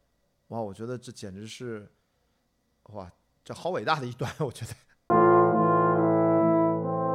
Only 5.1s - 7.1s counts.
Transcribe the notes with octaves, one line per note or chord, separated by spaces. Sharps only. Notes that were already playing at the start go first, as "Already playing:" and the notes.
Already playing: A2 E3 F4
A2 E3 F4
E4
A2 E3
C4